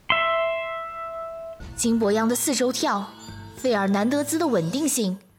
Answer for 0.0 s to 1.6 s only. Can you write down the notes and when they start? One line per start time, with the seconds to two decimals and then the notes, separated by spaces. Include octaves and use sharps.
0.10 E5 C6